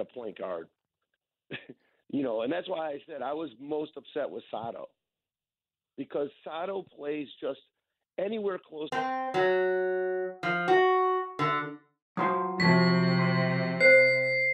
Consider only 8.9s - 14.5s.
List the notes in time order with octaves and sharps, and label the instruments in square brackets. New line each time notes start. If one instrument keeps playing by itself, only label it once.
[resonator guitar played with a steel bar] C4
F#3
F3
F#4
D3
[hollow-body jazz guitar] F#3 F4 C6 [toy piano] D#6
[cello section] C3 [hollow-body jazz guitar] F3 F#3 [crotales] B6
[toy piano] C6
[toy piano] C5 [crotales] C7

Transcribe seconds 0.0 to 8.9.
a point guard. you know, and that's why I said I was most upset with Sato. Because Sato plays just anywhere close